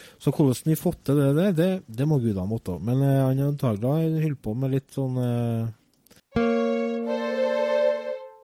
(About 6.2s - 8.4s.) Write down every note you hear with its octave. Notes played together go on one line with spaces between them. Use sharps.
A#3 C#5
A4 C5 D5